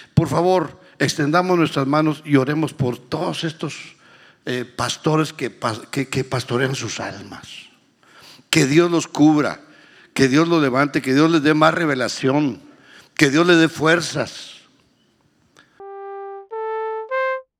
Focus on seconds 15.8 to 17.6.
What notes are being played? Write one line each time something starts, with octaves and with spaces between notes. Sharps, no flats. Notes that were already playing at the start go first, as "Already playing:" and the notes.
Already playing: G4
A4
C5